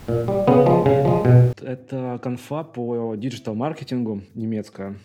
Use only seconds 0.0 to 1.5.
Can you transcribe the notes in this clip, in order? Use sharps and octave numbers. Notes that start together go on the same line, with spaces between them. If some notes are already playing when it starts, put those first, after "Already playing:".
A#2
G3
C#3 B3
F3 G#3
C#3
F3 G#3
B2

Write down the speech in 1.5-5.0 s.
Это конфа по digital-маркетингу немецкая.